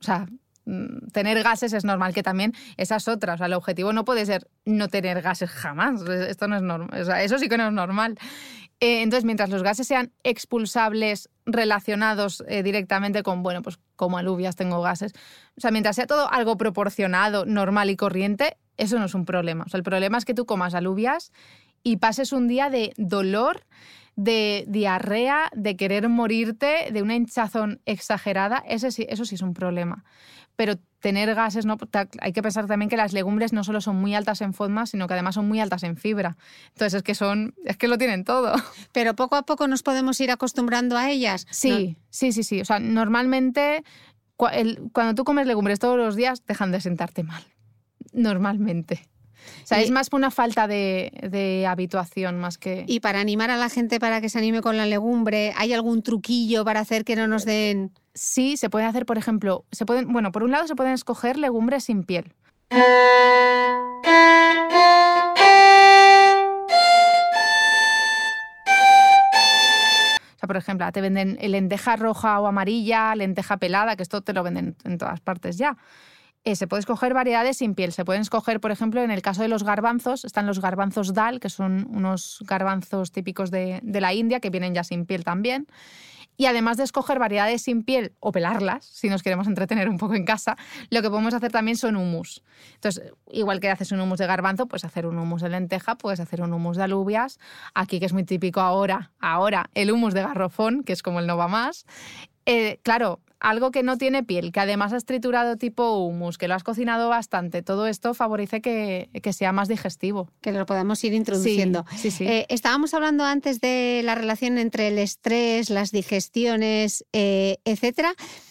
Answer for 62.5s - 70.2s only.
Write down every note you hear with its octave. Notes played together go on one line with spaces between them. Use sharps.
B3
E4
F4
G4
F5
A5
G5
A5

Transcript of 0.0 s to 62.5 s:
O sea, mm, tener gases es normal, que también esa es otra. O sea, el objetivo no puede ser no tener gases jamás. Esto no es normal. O sea, eso sí que no es normal. Eh, entonces, mientras los gases sean expulsables relacionados eh, directamente con, bueno, pues como alubias tengo gases, o sea, mientras sea todo algo proporcionado, normal y corriente, eso no es un problema. O sea, el problema es que tú comas alubias y pases un día de dolor, de diarrea, de querer morirte, de una hinchazón exagerada, ese sí, eso sí es un problema. Pero tener gases, no, hay que pensar también que las legumbres no solo son muy altas en FODMAS, sino que además son muy altas en fibra. Entonces es que son, es que lo tienen todo. Pero poco a poco nos podemos ir acostumbrando a ellas. Sí, sí, sí, sí. O sea, normalmente cuando tú comes legumbres todos los días dejan de sentarte mal. Normalmente. O sea, Y- es más por una falta de, de habituación más que... Y para animar a la gente para que se anime con la legumbre, ¿hay algún truquillo para hacer que no nos den... Sí, se puede hacer, por ejemplo, se pueden, bueno, por un lado se pueden escoger legumbres sin piel.